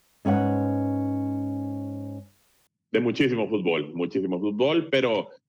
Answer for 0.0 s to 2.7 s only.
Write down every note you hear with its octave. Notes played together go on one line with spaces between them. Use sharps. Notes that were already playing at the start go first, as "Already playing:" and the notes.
G#2 C#4 B4 F#5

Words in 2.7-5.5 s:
de muchísimo fútbol, muchísimo fútbol, pero